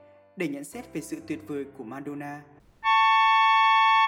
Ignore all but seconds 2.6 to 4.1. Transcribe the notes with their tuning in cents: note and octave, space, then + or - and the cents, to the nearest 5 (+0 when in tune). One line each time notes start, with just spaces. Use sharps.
A5 +20 C#6 +0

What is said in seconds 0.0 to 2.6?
Để nhận xét về sự tuyệt vời của Madonna,